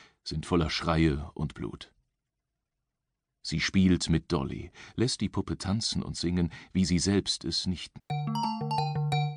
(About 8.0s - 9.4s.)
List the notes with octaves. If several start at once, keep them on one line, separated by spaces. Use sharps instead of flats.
D3 F#5
A3
A#5
A3 A5
D3
A5
D3 G5
D3
D3 F#5